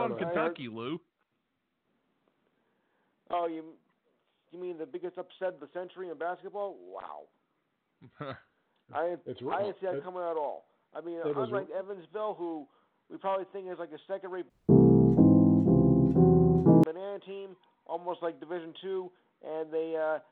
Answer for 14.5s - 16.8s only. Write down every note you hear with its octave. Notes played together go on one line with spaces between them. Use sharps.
C2 C3 E3 A3
G#2 E3 C4 D#4
C#2 C3 E3 C4
E2 C3 F#3 C4 F#4
C3 E3 A3 D#4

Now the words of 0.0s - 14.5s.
on know. Kentucky, Lou? Oh, you you mean the biggest upset of the century in basketball? Wow. I It's I didn't see that coming at all. I mean, was- unlike Evansville, who we probably think is like a second-rate